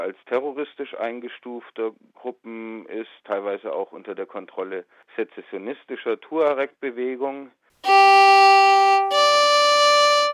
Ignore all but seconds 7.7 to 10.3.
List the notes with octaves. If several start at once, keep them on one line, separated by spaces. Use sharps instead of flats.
G4
D5